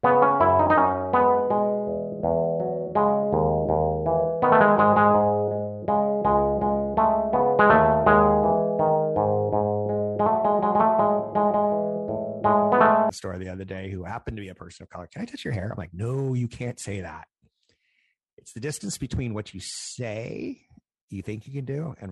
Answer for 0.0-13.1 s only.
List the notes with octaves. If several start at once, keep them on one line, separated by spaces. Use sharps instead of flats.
C#3 B3
C#4
F#2 E4
D#4
D#4
F#2 C#4
G#3 B3
B2 G#3
E2
E2
F#3
C#3 G#3
D#2
D#2
E3
D#3 B3
A3
G#3
G#2 G#3
G#3
G#2
G#3
C#3 G#3
C#2 G#3
C#2 G#3
G#3 A3
C#3 B3
G#3
D#2 A3
D#2 G#3
E3
D#3
G#2
G#2
G#3
G#3
F#3 A3
G#3
F#3 G#3
G#3
A3
A2 G#3
A2 G#3
G#3
E3
A2
A2 G#3
B3
G#3 A3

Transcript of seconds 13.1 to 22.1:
a store the other day who happened to be a person of color, Can I touch your hair? I'm like, No, you can't say that. It's the distance between what you say you think you can do and